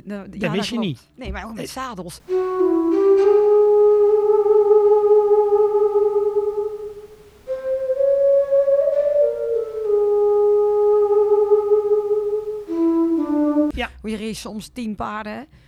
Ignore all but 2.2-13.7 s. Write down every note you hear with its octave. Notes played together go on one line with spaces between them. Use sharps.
F#4
E4
G4
G4
G#4
C5
C#5
D#5
D5
A#4
A4
G#4
E4
D4